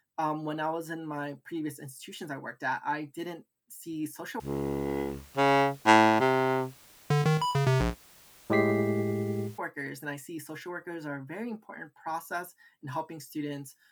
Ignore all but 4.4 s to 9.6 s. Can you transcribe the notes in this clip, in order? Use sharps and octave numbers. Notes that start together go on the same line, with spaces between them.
C#2
C#3
A2
C3
D3
D#3
B5
C#3
C3
A#1
A2 G#3 G4 B6 C7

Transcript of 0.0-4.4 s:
Um, when I was in my previous institutions I worked at, I didn't see social